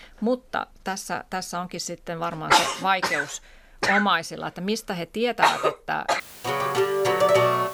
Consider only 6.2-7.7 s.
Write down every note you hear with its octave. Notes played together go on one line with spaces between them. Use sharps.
C#3 F#3 B3 F#4
G4
D3 G3 B3 A4
D3 F#3 B3 B4
D5
E5
B2 F#3 A3 D5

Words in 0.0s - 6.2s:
Mutta tässä, tässä onkin sitten varmaan se vaikeus omaisilla, että mistä he tietävät, että,